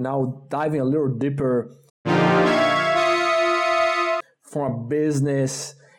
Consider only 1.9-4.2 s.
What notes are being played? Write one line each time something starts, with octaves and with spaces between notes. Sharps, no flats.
A#2 D3 F3 D#4 F4 G4
E5 F5 C#6 G#6
F4 E5 D#6 C#7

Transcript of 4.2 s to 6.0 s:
from a business